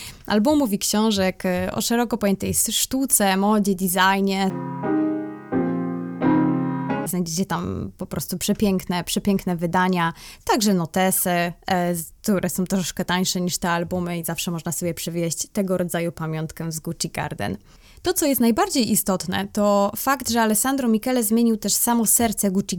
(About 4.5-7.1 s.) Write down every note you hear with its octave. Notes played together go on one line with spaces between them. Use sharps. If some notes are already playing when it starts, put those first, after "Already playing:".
Already playing: C#3 F3 C4
G#3 D#4 G4
A#2 F3 C4 G4
C#3 F3 C4 D#4
G#3 C#4